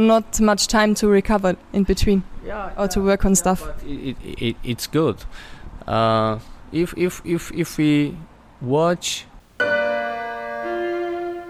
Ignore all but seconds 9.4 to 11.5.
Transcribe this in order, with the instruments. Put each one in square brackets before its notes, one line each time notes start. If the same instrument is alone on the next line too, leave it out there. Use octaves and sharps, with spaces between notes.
[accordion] A#3 [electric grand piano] B4 D5 [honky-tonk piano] F#6
[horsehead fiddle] F4